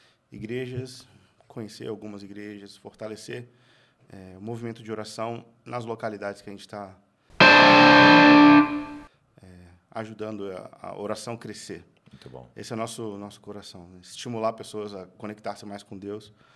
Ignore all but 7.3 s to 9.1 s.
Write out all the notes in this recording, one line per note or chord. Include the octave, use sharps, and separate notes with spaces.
D4 C5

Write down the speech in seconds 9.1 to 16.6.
é, ajudando a, a oração crescer. Muito bom. Esse é o nosso, nosso coração. Né? Estimular pessoas a conectar-se mais com Deus